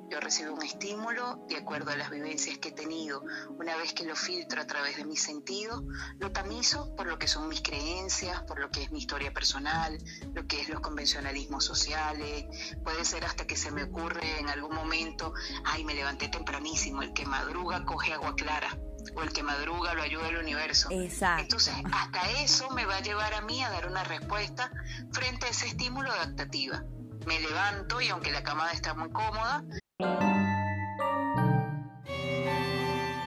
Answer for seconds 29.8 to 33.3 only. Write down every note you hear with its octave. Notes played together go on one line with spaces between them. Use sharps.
F#3 G#3 B3 D4 C5 F5
G2 D#4 A5 B6
C#4 D5 A#5
B1 D3 D#4 G5
E2 C3 C#5
G4 A5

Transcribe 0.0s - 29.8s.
Yo recibo un estímulo de acuerdo a las vivencias que he tenido. Una vez que lo filtro a través de mis sentidos, lo tamizo por lo que son mis creencias, por lo que es mi historia personal, lo que es los convencionalismos sociales. Puede ser hasta que se me ocurre en algún momento, ay, me levanté tempranísimo, el que madruga coge agua clara o el que madruga lo ayuda el universo. Exacto. Entonces, hasta eso me va a llevar a mí a dar una respuesta frente a ese estímulo adaptativa me levanto y aunque la cama está muy cómoda,